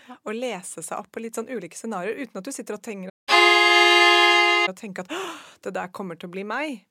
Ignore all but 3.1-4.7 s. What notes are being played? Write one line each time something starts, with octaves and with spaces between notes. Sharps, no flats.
F4 G#4